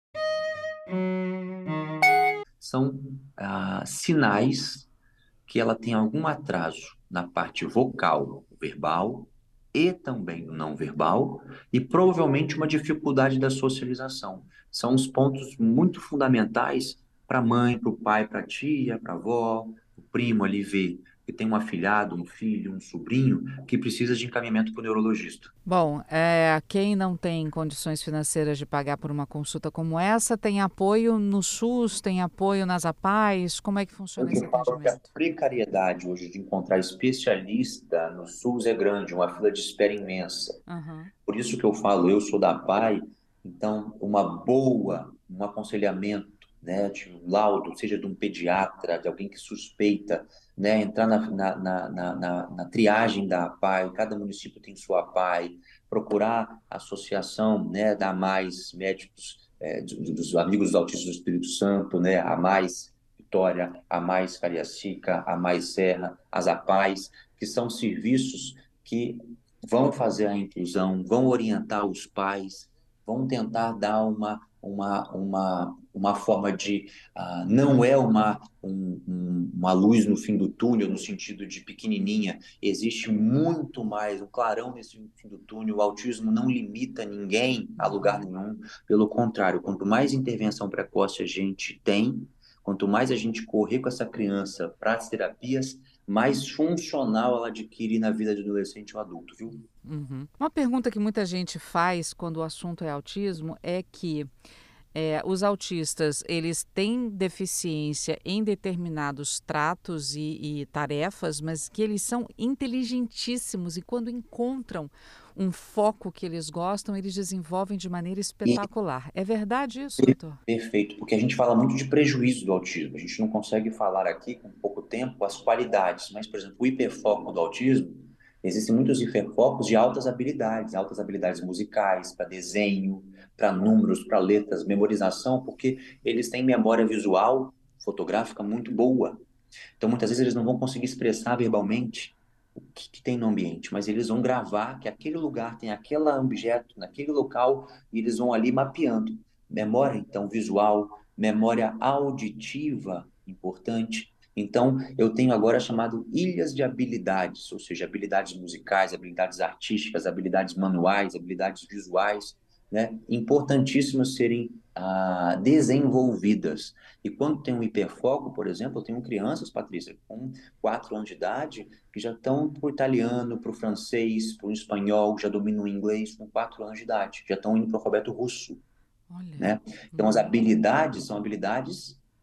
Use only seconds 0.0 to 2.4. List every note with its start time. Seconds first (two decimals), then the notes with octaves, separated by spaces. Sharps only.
0.16 D#5
0.88 F#3
1.67 D#3
2.02 G#4 F#5 C#7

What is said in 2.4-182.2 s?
são ah, sinais que ela tem algum atraso na parte vocal, verbal e também não verbal, e provavelmente uma dificuldade da socialização. São os pontos muito fundamentais para a mãe, para o pai, para a tia, para a avó, o primo ali ver que tem um afilhado, um filho, um sobrinho que precisa de encaminhamento para o neurologista. Bom, é, quem não tem condições financeiras de pagar por uma consulta como essa, tem apoio no SUS, tem apoio nas APAES? Como é que funciona esse atendimento? Que a precariedade hoje de encontrar especialista no SUS é grande, uma fila de espera imensa. Uhum. Por isso que eu falo, eu sou da APAE, então uma boa, um aconselhamento né, de um laudo, seja de um pediatra, de alguém que suspeita, né, entrar na, na, na, na, na triagem da APAI, cada município tem sua APAI, procurar a associação, né, da Mais Médicos, é, dos Amigos dos Autistas do Espírito Santo, né, a Mais Vitória, a Mais Cariacica, a Mais Serra, as APAIs, que são serviços que vão fazer a inclusão, vão orientar os pais, vão tentar dar uma uma, uma, uma forma de. Uh, não é uma, um, um, uma luz no fim do túnel, no sentido de pequenininha, existe muito mais, um clarão nesse fim do túnel. O autismo não limita ninguém a lugar nenhum, pelo contrário, quanto mais intervenção precoce a gente tem, quanto mais a gente correr com essa criança para as terapias, mais funcional ela adquire na vida de adolescente ou adulto, viu? Uhum. Uma pergunta que muita gente faz quando o assunto é autismo é que é, os autistas eles têm deficiência em determinados tratos e, e tarefas, mas que eles são inteligentíssimos e quando encontram um foco que eles gostam, eles desenvolvem de maneira espetacular. E... É verdade isso, doutor? Perfeito, porque a gente fala muito de prejuízo do autismo. A gente não consegue falar aqui com pouco tempo as qualidades, mas, por exemplo, o hiperfoco do autismo Existem muitos hiperfocos de altas habilidades, altas habilidades musicais, para desenho, para números, para letras, memorização, porque eles têm memória visual, fotográfica muito boa. Então, muitas vezes eles não vão conseguir expressar verbalmente o que, que, tem no ambiente, mas eles vão gravar que aquele lugar tem aquele objeto naquele local e eles vão ali mapeando. Memória, então, visual, memória auditiva, importante, então, eu tenho agora chamado ilhas de habilidades, ou seja, habilidades musicais, habilidades artísticas, habilidades manuais, habilidades visuais, né, importantíssimas serem ah, desenvolvidas. E quando tem um hiperfoco, por exemplo, eu tenho crianças, Patrícia, com quatro anos de idade, que já estão para o italiano, para o francês, para o espanhol, já dominam o inglês com quatro anos de idade, já estão indo para o alfabeto russo. Olha. Né? Então, as habilidades são habilidades